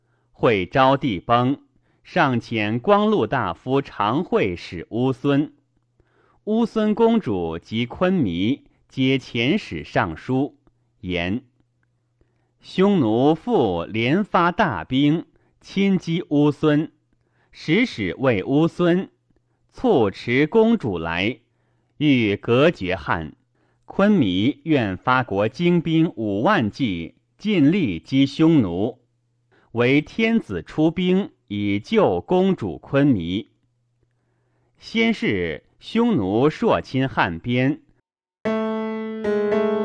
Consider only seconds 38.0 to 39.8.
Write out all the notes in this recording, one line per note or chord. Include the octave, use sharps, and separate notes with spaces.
A3
G#3
A3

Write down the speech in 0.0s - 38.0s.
会昭帝崩，上遣光禄大夫常惠使乌孙。乌孙公主及昆弥。皆遣使上书言：匈奴复连发大兵，侵击乌孙。使使谓乌孙，促持公主来，欲隔绝汉。昆弥愿发国精兵五万计，尽力击匈奴。为天子出兵以救公主昆弥。先是，匈奴朔侵汉边。